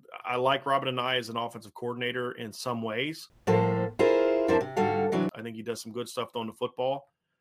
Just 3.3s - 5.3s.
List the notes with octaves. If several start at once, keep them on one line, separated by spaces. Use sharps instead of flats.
A2 F3 A#3 A4 C5
E4 F4 G#4 A#4 C5
F2 F3 D4 E4 A#4 C5
C3
G#2 D3 G3 F#4 A4 F5
C3 E3 F#3 D4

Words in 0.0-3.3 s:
I like Robin Anae as an offensive coordinator in some ways.